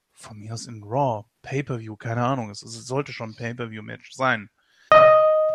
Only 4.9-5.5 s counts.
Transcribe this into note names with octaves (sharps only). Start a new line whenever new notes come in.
D#5